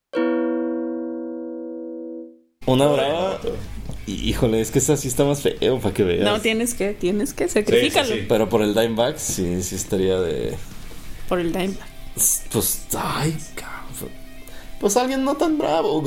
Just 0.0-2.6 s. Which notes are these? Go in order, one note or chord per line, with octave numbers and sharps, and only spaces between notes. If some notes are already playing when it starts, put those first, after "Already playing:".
B3 E4 B4 C#5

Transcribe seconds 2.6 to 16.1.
Una brava. Híjole, es que esa sí está más feo para que veas. No, tienes que, tienes que, sacrifícalo. Sí, sí, sí. Pero por el Dimeback, sí, sí estaría de. Por el time. Pues, ay, cabrón. Pues alguien no tan bravo.